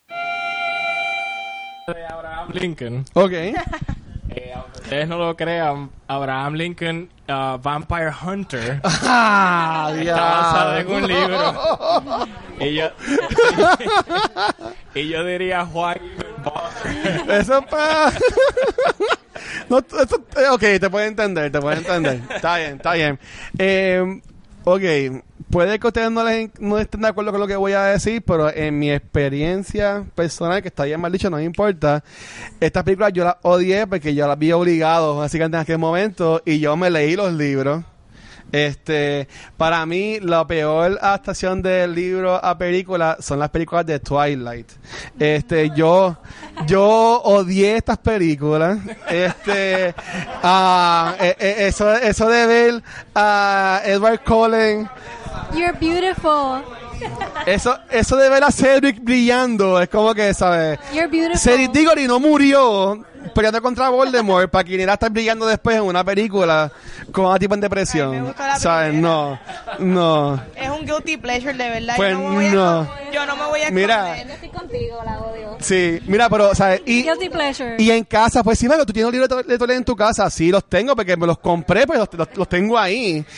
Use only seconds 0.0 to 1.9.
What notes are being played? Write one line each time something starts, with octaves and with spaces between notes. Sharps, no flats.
F5 G5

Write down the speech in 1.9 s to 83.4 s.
de Abraham Lincoln, Ok. Ustedes no lo crean, Abraham Lincoln, uh, Vampire Hunter, Ah, está basado en un libro. y, yo, y yo diría, bother? Eso pa... no, esto- eh, ok, te puedo entender, te puedo entender. Está bien, está bien. Eh, ok, puede que ustedes no, les, no estén de acuerdo con lo que voy a decir, pero en mi experiencia personal, que está bien mal dicho, no importa, estas películas yo las odié porque yo las vi obligado, básicamente en aquel momento, y yo me leí los libros. Este, para mí, la peor adaptación del libro a película son las películas de Twilight. Este, yo, yo odié estas películas. Este, eh, eso, eso de ver a Edward Cullen, You're beautiful. eso, eso de ver a Cedric brillando, es como que, ¿sabes? You're beautiful. Cedric Diggory no murió peleando contra Voldemort para que viniera a estar brillando después en una película con una tipo en Ay, me depresión. gustó la ¿Sabes? No, no. Es un guilty pleasure de verdad. Pues yo no. Me voy a no. esconder- yo no me voy a Mira. esconder. Estoy contigo, la odio. Sí, mira, pero, ¿sabes? Y, Guilty pleasure. y en casa, pues sí, bueno, tú tienes un libro de, to- de Tolkien en tu casa. Sí, los tengo porque me los compré, pues los, los- los tengo ahí.